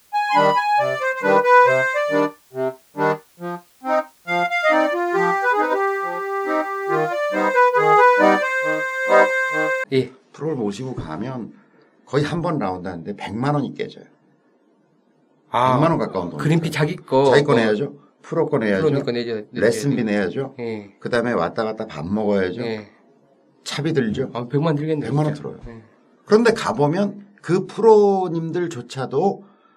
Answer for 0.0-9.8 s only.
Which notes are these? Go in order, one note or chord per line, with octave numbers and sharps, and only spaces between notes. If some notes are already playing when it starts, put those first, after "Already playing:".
G#5
C6
D#3 G3 D4 B5
G#5
C3 D5
C5
C5
D#3 G3 D4 B4
B4
C3 C5
D5
D#3 G3 D4
C3
D#3 G3 D4
F3
C4 D#4
F3 F5
F5
D#5
C4 D#4 D5
F4
F3 G4
B4
G#4
C4 D#4 B4
G4
F3
C4 D#4
D#3 F4
D5
G3 B3 D#4 C5
B4
B4
D#3 G#4
B4
G3 B3 D#4 D5
C5
D#3
G3 B3 D#4
D#3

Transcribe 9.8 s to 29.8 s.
예. 프로를 모시고 가면 거의 한번 라운드 하는데 100만 원이 깨져요. 100만 원 가까운 돈. 아, 그린피 자기 거. 자기 거 내야죠. 프로 거 내야죠. 프로니까 내죠. 레슨비 내야죠. 예. 그 다음에 왔다 갔다 밥 먹어야죠. 예. 차비 들죠. 아, 100만 들겠네. 100만 원. 들어요. 예. 그런데 가보면 그 프로님들조차도